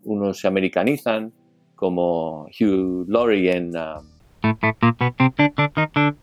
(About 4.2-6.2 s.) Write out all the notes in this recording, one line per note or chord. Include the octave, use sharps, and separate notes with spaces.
A2 A3
A2 A3
A#2 A#3
B2 B3
C3 C4
D3 D4
D3 D4
D#3 D#4
D3 D4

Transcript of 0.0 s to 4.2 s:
Unos se americanizan, como Hugh Laurie en, ah,